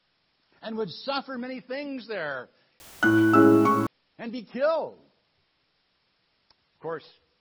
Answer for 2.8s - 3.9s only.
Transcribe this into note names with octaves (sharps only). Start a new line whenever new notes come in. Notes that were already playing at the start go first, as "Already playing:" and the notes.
A2 F#6
G#3 C#4 E4 E6
A2 C#6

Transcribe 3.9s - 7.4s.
and be killed. Of course,